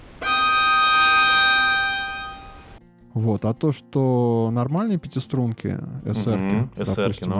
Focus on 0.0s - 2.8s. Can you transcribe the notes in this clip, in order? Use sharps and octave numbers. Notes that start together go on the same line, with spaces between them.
G5 D#6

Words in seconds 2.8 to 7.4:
Вот, а то, что нормальные пятиструнки, SR, угу, допустим, ну.